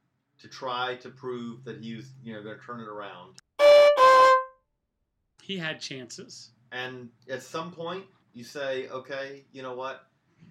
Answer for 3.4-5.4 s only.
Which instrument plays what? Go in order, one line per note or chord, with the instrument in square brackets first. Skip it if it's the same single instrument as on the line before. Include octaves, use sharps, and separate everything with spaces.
[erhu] D5
C5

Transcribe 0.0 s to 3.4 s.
to try to prove that he was you know going to turn it around.